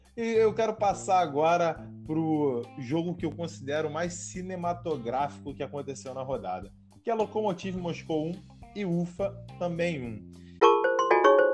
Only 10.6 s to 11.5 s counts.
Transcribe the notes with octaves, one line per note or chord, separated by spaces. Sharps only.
F4 G#4 A#4 A5 C#6 D6
C5
C6
F4 F#4 A4 D5 D#5 G#5
D#4 G#4 C#5 C#6
C5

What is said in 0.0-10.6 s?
E eu quero passar agora pro jogo que eu considero mais cinematográfico que aconteceu na rodada, que é Lokomotiv Moscou 1 e Ufa também 1.